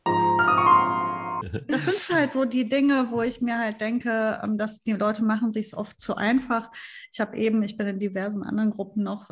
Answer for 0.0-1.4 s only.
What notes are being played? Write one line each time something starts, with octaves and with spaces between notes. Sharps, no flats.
G#2 F3 A#5
F6
D#6
C#6
C6